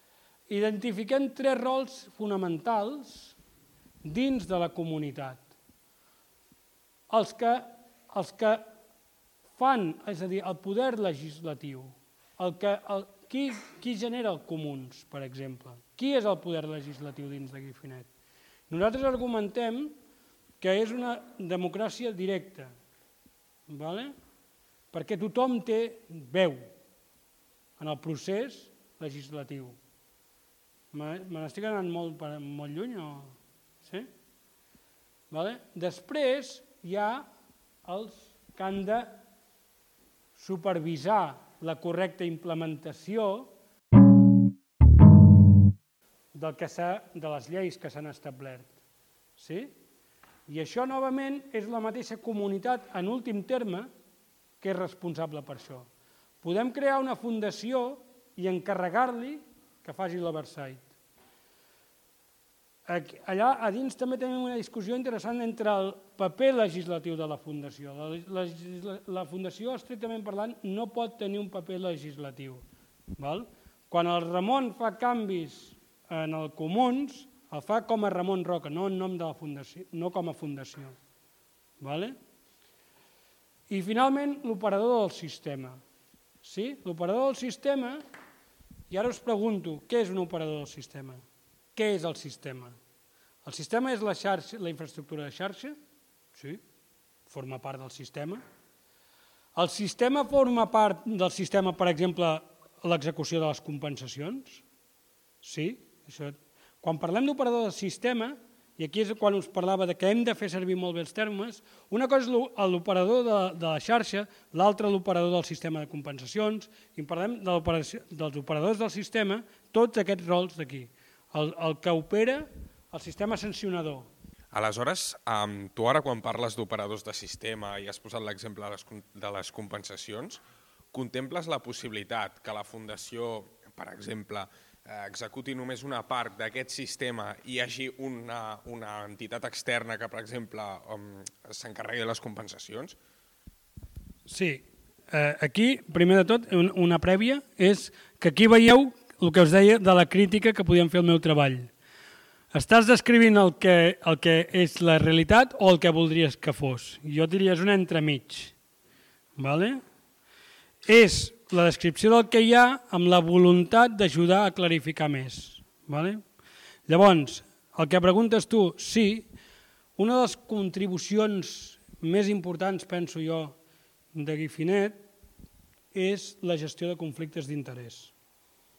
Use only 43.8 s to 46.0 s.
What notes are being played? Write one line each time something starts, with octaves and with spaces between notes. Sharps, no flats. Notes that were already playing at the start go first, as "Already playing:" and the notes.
A#2 F#3 G3 C#4
D1
G2 A#2 D#3 G#3